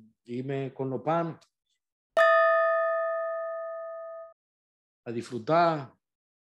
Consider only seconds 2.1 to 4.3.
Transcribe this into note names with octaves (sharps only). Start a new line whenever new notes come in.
E5 D#6 A6